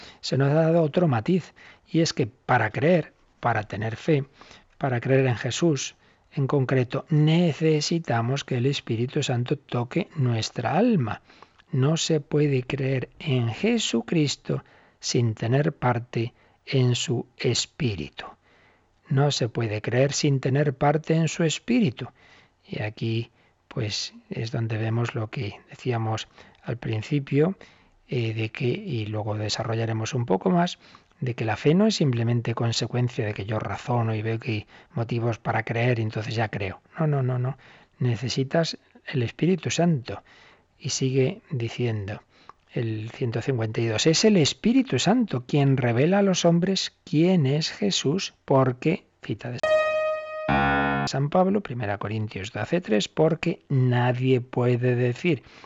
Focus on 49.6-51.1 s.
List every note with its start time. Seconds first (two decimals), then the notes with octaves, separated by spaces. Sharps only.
49.63 D#5
50.48 C#2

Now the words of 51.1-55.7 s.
San Pablo, 1 Corintios 12.3, porque nadie puede decir